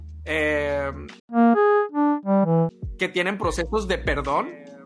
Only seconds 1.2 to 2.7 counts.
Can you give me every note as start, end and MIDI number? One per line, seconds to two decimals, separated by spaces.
1.31 1.55 58
1.55 1.82 68
1.92 2.14 62
2.25 2.43 55
2.45 2.64 52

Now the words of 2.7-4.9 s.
que tienen procesos de perdón